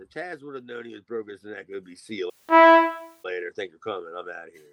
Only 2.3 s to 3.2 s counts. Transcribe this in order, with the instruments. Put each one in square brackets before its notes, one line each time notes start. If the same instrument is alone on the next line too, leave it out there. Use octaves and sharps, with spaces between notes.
[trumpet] E4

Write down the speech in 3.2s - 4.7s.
later. Thanks for coming. I'm out of here.